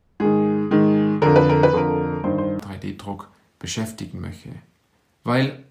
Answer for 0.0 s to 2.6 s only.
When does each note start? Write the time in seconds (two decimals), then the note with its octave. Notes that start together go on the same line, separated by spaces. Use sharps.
0.20 G#2 D#3 G#4
0.71 G#2 D#3
1.22 F2 D3 A#4
1.36 B4
1.49 A#4
1.63 B4
1.73 F2 D3 A#4
2.24 G2 D#3 C5
2.38 C5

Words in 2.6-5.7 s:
3D-Druck beschäftigen möchte? Weil,